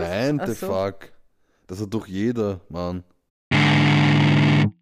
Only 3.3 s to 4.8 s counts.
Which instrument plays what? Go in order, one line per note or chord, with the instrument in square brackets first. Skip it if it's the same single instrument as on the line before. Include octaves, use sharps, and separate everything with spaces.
[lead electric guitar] G#2 D3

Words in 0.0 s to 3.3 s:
Nein, the so. fuck. Das hat doch jeder, Mann.